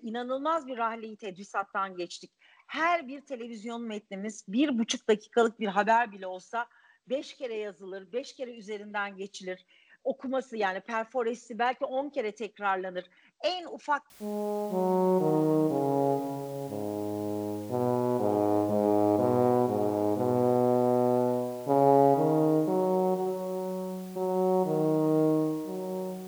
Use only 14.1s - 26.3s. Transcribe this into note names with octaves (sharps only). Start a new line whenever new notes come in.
G#3
F#3
D#3
C#3
C#3
G#2
B2
G#2
G#2
B2
G#2
B2
C#3
D#3
F#3
F#3
F#3
D#3
F#3